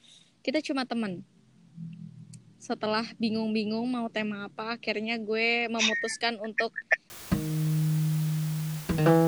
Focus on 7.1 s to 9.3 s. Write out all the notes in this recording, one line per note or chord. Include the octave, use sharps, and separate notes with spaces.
D#3
E3
D#3
E3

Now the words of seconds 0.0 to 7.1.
kita cuma teman. Setelah bingung-bingung mau tema apa, akhirnya gue memutuskan untuk